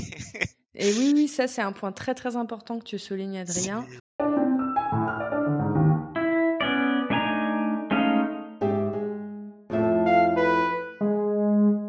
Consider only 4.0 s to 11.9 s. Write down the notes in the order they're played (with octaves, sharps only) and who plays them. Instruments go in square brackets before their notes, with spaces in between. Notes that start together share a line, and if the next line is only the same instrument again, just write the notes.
[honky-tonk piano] D4
C4
E6
G#5
A2
F6
D5
D4
D3
G#2
D#2
[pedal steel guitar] E4
B3 C#4 D5
A3 D4 D#4 G#5 A#5
G#3 A3 C#4 D#4 F5
[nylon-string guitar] G#2 G4 E5
G#3
F2 A2 E5
[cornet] F5
B4
[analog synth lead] G#3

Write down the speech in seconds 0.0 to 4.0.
Et oui, oui, ça c'est un point très très important que tu soulignes, Adrien.